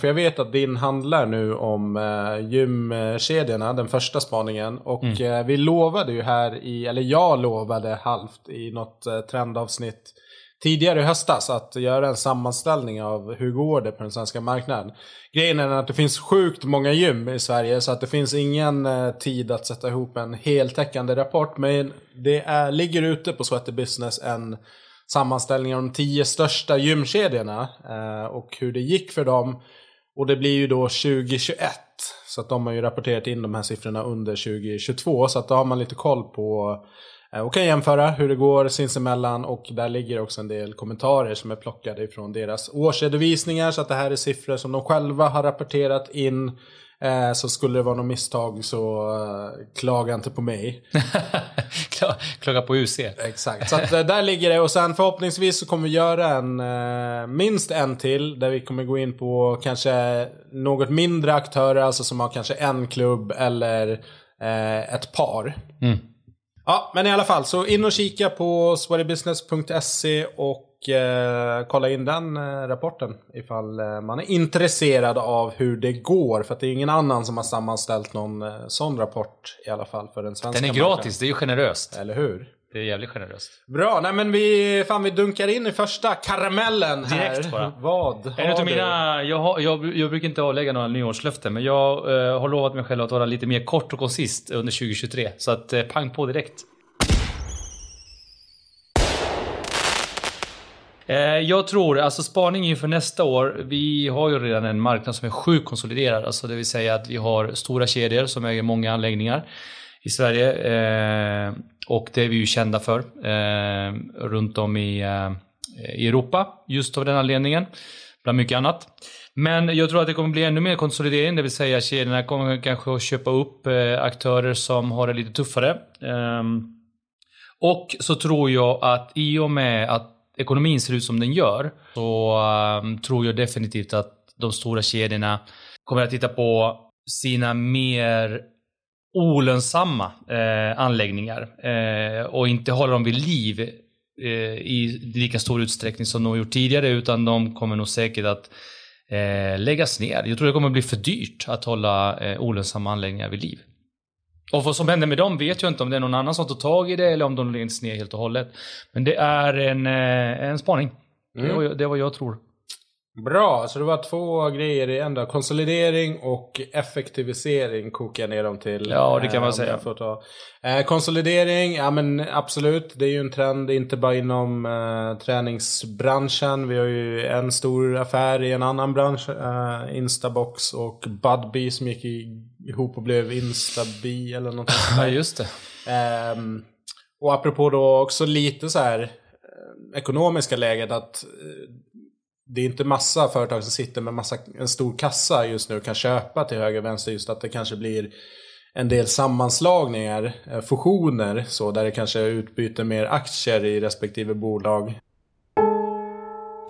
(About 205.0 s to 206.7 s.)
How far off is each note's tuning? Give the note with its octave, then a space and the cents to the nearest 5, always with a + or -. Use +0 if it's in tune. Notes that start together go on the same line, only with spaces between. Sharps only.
G#3 +5 A4 +0 G#5 +40